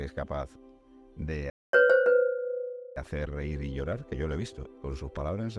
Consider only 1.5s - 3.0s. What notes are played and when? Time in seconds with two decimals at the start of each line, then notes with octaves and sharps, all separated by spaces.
1.73 B4 C#5
1.90 C5
2.06 B4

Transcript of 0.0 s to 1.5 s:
es capaz de